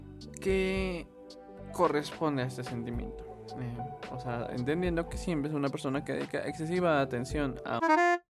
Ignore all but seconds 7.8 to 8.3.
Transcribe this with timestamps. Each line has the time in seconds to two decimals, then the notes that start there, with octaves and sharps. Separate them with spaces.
7.81 E4
7.88 D#4
7.96 F4